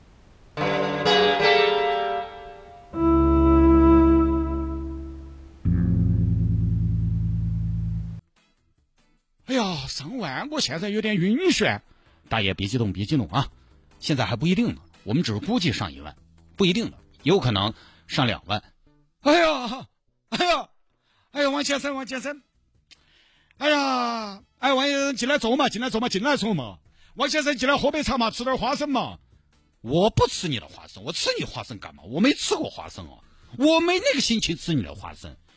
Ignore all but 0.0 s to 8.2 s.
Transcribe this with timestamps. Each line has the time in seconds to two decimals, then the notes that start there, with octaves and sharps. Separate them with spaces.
0.57 F#2 D3
1.05 F#2 A#3 G#4
1.40 G3 A#3 A4
2.95 C#2 E4
5.65 A1 F2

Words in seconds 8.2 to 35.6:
哎呀，上万！我现在有点晕眩。大爷，别激动，别激动啊！现在还不一定呢，我们只是估计上一万，不一定的，有可能上两万。哎呀，哎呀，哎呀，王先生，王先生，哎呀，哎，王先生进来坐嘛，进来坐嘛，进来坐嘛。王先生进来喝杯茶嘛，吃点花生嘛。我不吃你的花生，我吃你花生干嘛？我没吃过花生哦，我没那个心情吃你的花生。